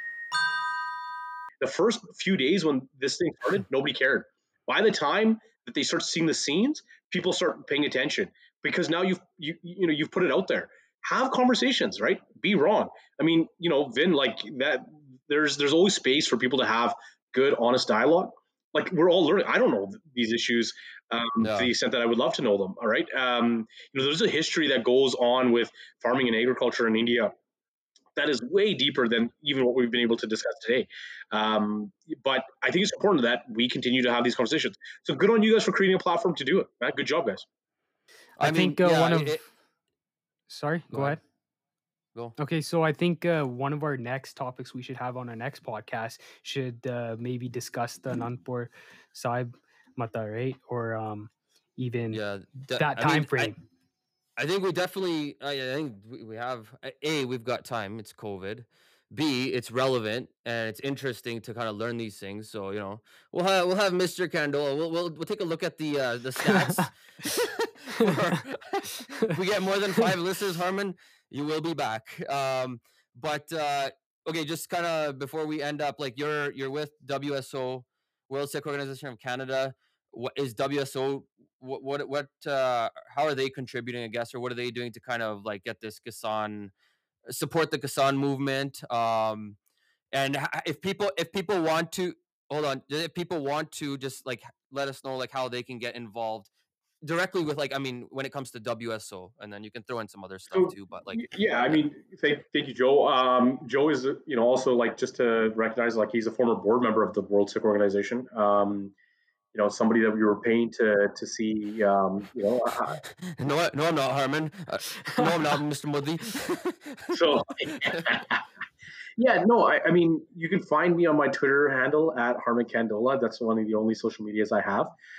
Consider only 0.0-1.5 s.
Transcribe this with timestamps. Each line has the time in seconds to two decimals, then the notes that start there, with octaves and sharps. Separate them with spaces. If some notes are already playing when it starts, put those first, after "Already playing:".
Already playing: A#6
0.32 B5 D#6 G6